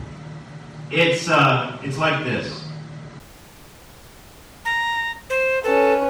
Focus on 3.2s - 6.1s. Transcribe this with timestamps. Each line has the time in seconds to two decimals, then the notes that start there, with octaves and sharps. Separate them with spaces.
4.65 A#5
5.30 C5
5.64 C#4 A4 B4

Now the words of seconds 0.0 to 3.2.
it's, uh, it's like this